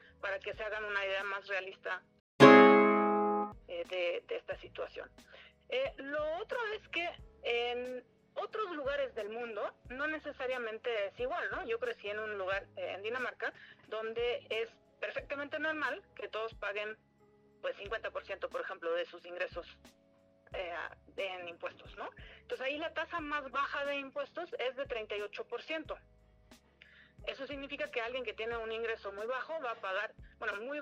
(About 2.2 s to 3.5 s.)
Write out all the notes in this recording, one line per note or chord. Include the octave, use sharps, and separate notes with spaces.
G#3 C4 E4 G#4 C#5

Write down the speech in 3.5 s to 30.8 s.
eh, de, de esta situación. Eh, lo otro es que en otros lugares del mundo no necesariamente es igual, ¿no? Yo crecí en un lugar, eh, en Dinamarca, donde es perfectamente normal que todos paguen pues 50%, por ejemplo, de sus ingresos eh, en impuestos, ¿no? Entonces ahí la tasa más baja de impuestos es de 38%. Eso significa que alguien que tiene un ingreso muy bajo va a pagar, bueno, muy